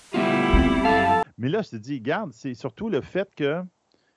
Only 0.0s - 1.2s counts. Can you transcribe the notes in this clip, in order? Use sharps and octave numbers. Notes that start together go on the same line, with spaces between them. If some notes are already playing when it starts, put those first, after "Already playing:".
G3 A3 B3 E4 F4
C4
F#2 A4 F5 A5